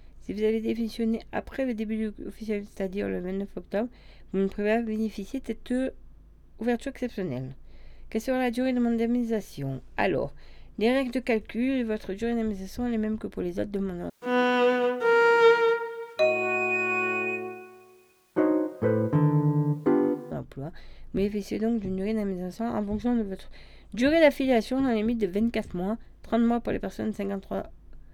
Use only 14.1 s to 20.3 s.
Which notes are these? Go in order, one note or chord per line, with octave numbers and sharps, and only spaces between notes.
B3
A#4
A2 F#4 D#5 D#7
D4 D#4 F#4 C5 C#5 D#5
A2 A4 B4 C5
D3 D#3
B3 D4 F4 G4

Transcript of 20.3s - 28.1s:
d'emploi. Bénéficiez donc d'une durée d'indemnisation en fonction de votre durée d'affiliation dans les limites de 24 mois, 30 mois pour les personnes de 53